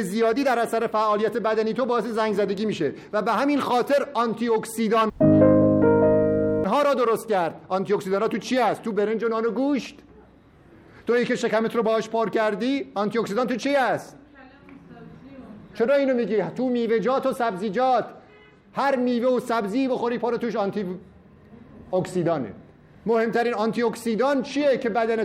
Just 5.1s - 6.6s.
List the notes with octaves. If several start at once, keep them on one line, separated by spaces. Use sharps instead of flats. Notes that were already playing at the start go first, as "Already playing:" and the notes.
G#2 D#3 C4 D#5
C5
C5
A#4
D#5